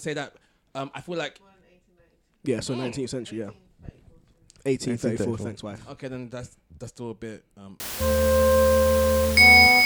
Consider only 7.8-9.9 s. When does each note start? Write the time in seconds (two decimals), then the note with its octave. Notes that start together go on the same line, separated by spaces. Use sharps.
8.00 D#2 A3 C5
9.37 B3 C#7